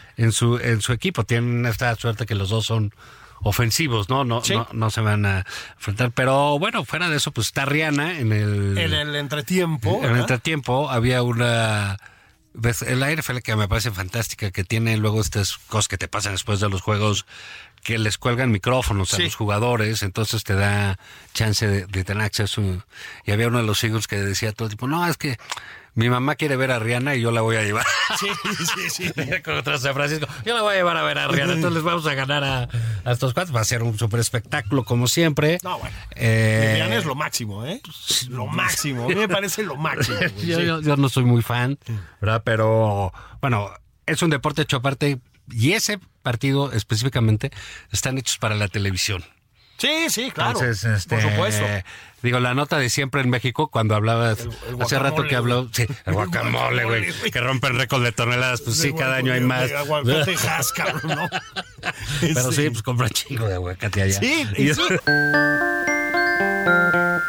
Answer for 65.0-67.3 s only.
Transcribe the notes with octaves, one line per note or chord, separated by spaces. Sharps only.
D3 G6
D4 A6
F4
D4 C7
F4 G6
A6
G3
F3 F6
F3